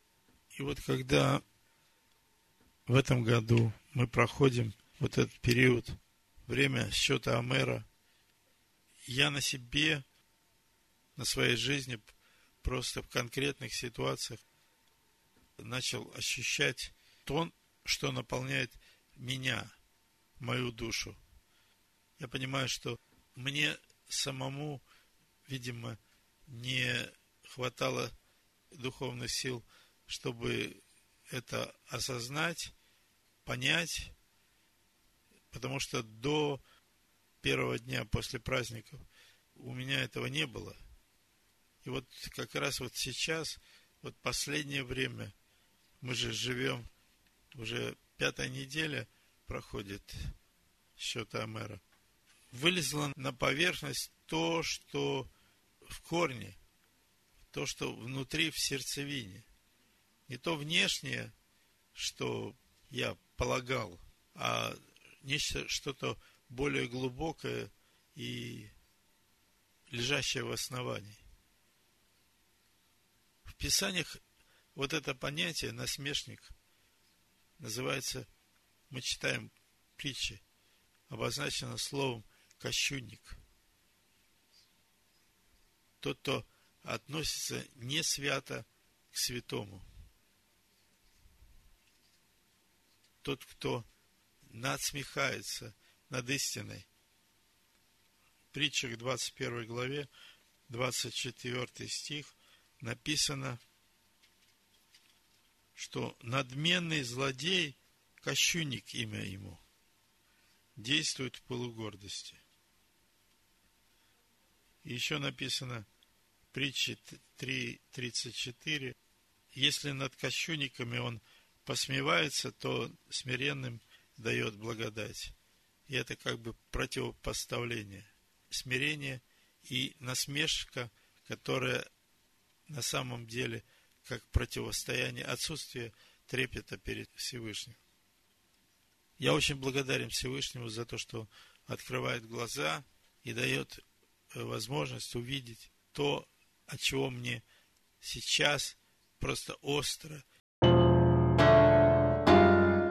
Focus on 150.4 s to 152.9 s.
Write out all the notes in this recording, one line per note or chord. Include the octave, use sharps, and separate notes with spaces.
E1 F3 F#7
D3 A3 C#4
F#2 G3 G#3 D#4 F4 F5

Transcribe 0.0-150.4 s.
И вот когда в этом году мы проходим вот этот период, время счета Амера. Я на себе, на своей жизни, просто в конкретных ситуациях начал ощущать то, что наполняет меня, мою душу. Я понимаю, что мне самому, видимо, не хватало духовных сил, чтобы это осознать, понять, потому что до первого дня после праздников у меня этого не было. И вот как раз вот сейчас, вот последнее время, мы же живем, уже пятая неделя проходит счета Амера, вылезло на поверхность то, что в корне, то, что внутри в сердцевине. Не то внешнее, что я полагал, а нечто, что-то более глубокое и лежащее в основании. В Писаниях вот это понятие насмешник называется, мы читаем притчи, обозначено словом кощунник. Тот, кто относится не свято к святому. Тот, кто надсмехается над истиной. В притчах 21 главе, 24 стих, написано, что надменный злодей, кощунник имя ему, действует в полугордости. И еще написано, притчи 3.34, если над кощунниками он посмевается, то смиренным дает благодать. И это как бы противопоставление. Смирение и насмешка, которая на самом деле как противостояние, отсутствие трепета перед Всевышним. Я очень благодарен Всевышнему за то, что открывает глаза и дает э, возможность увидеть то, от чего мне сейчас просто остро